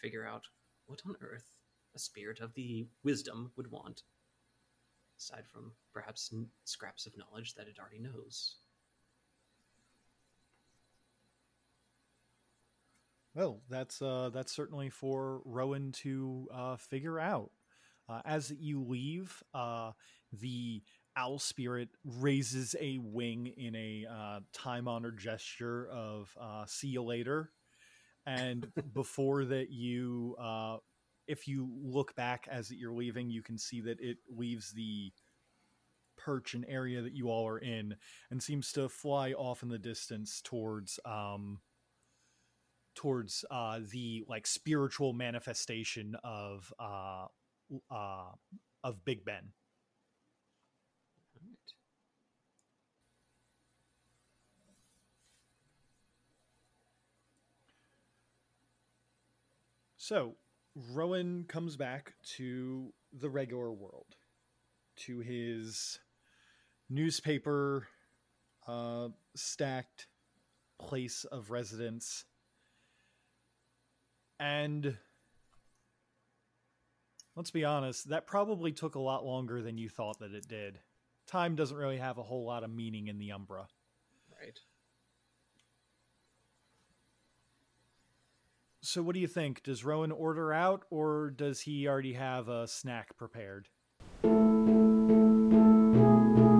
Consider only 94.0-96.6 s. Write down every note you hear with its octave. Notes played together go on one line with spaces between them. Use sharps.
A3 E4 A4
A3 E4 A4
A3 E4 A4
A3 E4 A4
B2 A3 E4 G#4
B2 A3 E4 G#4